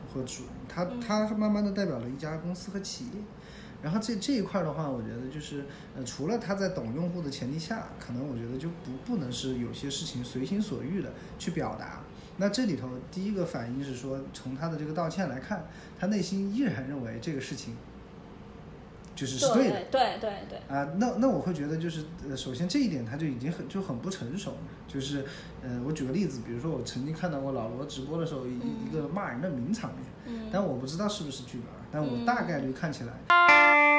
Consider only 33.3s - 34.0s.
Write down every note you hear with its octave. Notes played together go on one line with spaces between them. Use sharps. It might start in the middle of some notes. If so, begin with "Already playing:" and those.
Already playing: F4
D4